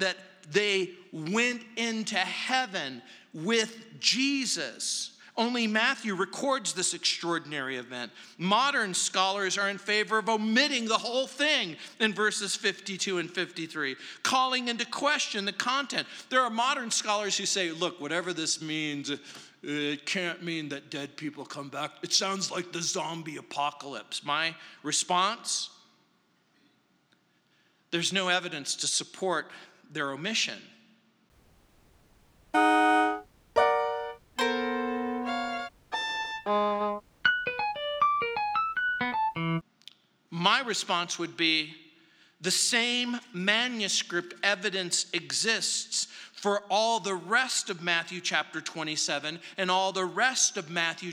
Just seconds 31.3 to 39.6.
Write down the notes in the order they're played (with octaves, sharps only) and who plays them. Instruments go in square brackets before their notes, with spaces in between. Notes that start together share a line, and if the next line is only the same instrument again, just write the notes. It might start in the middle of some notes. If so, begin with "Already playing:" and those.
[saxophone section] D#4 G#4 F#5
[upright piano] A#4 D5 F#5
[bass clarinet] B3 [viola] A4 [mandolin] A#4 C5
[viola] C#5 F5
[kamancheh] A5
G#3
[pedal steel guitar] F#6
B4
G#5
D5
D6
A#4
G#5
E6
F#6
B3
A5
E3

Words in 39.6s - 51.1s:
My response would be The same manuscript evidence exists for all the rest of Matthew chapter 27 and all the rest of Matthew